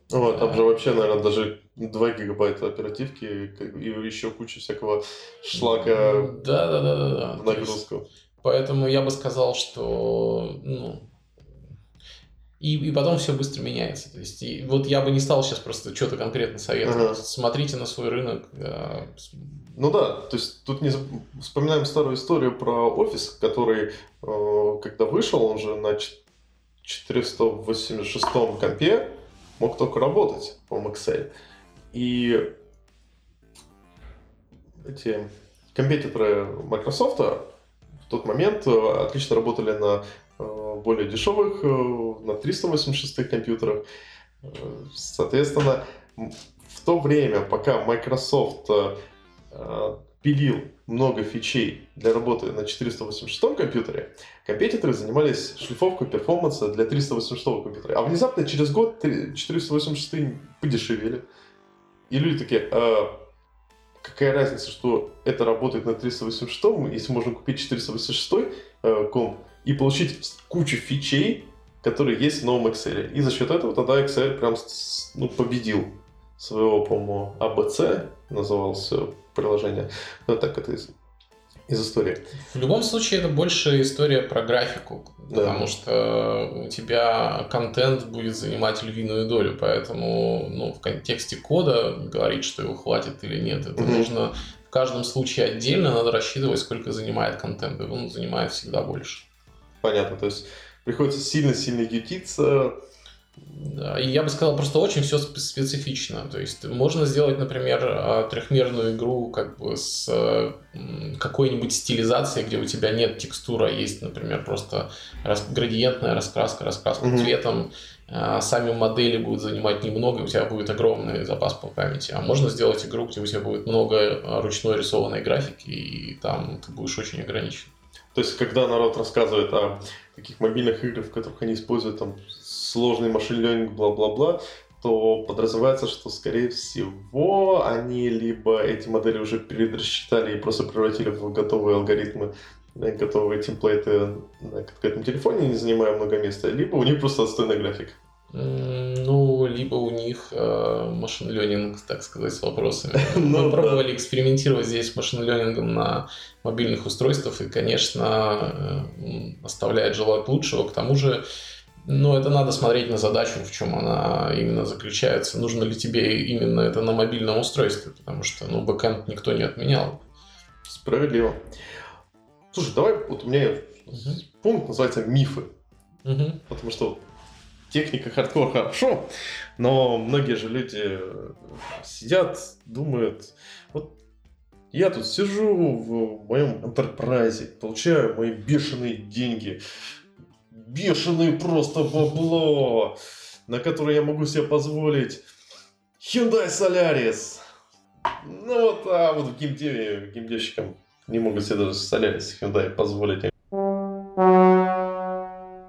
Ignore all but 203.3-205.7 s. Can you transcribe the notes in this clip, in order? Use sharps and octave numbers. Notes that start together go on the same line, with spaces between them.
G3
F#3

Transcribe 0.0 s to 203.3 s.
Ну, там же вообще, наверное, даже 2 гигабайта оперативки и еще куча всякого шлака да, да, да, да, да. в нагрузку. Поэтому я бы сказал, что ну, и, и потом все быстро меняется. То есть, и вот я бы не стал сейчас просто что-то конкретно советовать. Ага. Смотрите на свой рынок. Ну да, то есть тут не вспоминаем старую историю про офис, который, э, когда вышел, он же на 486 компе мог только работать по Excel. И эти компетиторы Microsoft в тот момент э, отлично работали на э, более дешевых, э, на 386 компьютерах. Соответственно, в то время, пока Microsoft пилил много фичей для работы на 486 компьютере, компетиторы занимались шлифовкой перформанса для 386 компьютера. А внезапно через год 486 подешевели. И люди такие, а, какая разница, что это работает на 386, если можно купить 486 э, комп и получить кучу фичей, которые есть в новом Excel. И за счет этого тогда Excel прям ну, победил своего, по-моему, ABC назывался приложение. Но так это из, из истории. В любом случае, это больше история про графику, да. потому что у тебя контент будет занимать львиную долю, поэтому ну, в контексте кода говорить, что его хватит или нет, это mm нужно в каждом случае отдельно, надо рассчитывать, сколько занимает контент, и он занимает всегда больше. Понятно, то есть приходится сильно-сильно ютиться, и я бы сказал, просто очень все специфично. То есть можно сделать, например, а, трехмерную игру как бы с какой-нибудь стилизацией, где у тебя нет текстура, есть, например, просто градиентная раскраска, раскраска mm-hmm. цветом. А, сами модели будут занимать немного, у тебя будет огромный запас по памяти. А можно сделать игру, где у тебя будет много а, ручной рисованной графики, и там ты будешь очень ограничен. То есть, когда народ рассказывает о таких мобильных играх, в которых они используют там сложный машин ленинг, бла-бла-бла, то подразумевается, что, скорее всего, они либо эти модели уже перерассчитали и просто превратили в готовые алгоритмы, готовые темплейты на конкретном телефоне, не занимая много места, либо у них просто отстойная графика. Ну, либо у них машин ленинг, так сказать, с вопросами. Мы пробовали экспериментировать здесь с машин ленингом на мобильных устройствах, и, конечно, оставляет желать лучшего. К тому же, ну, это надо смотреть на задачу, в чем она именно заключается. Нужно ли тебе именно это на мобильном устройстве, потому что, ну, backend никто не отменял. Справедливо. Слушай, давай, вот у меня угу. пункт называется «Мифы». Угу. Потому что техника хардкор хорошо, но многие же люди сидят, думают, вот я тут сижу в моем enterprise, получаю мои бешеные деньги, бешеные просто бабло, на которое я могу себе позволить Hyundai Solaris. Ну вот, а вот в геймдеве геймдевщикам не могут себе даже Solaris Hyundai позволить, у